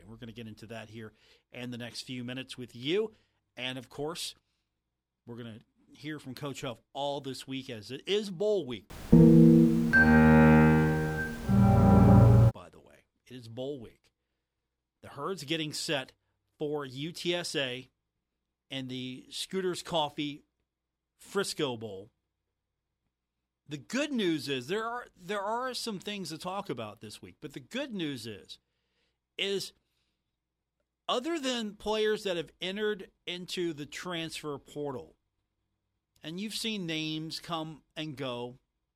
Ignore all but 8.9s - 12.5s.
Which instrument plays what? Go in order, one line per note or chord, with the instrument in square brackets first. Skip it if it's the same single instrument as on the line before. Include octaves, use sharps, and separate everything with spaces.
[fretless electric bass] E3 A#3
[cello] D#2 [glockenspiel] G6
[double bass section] A#1 F#2 A#2 C#3 G3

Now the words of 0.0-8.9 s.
We're going to get into that here in the next few minutes with you. And of course, we're going to hear from Coach Huff all this week as it is bowl week,